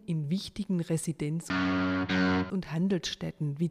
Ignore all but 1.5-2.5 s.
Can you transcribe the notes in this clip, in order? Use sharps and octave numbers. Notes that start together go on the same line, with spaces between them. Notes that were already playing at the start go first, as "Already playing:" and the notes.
Already playing: F#2
F#2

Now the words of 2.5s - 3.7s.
und Handelsstädten wie